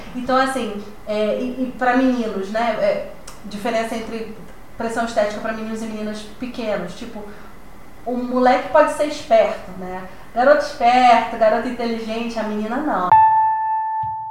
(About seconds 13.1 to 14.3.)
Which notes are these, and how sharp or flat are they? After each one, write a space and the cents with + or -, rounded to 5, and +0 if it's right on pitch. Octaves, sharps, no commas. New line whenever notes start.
A5 +0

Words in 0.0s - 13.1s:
Então, assim, é, e, e para meninos, né? é, diferença entre pressão estética para meninos e meninas pequenos. Tipo, o moleque pode ser esperto, né? Garoto esperto, garoto inteligente, a menina não.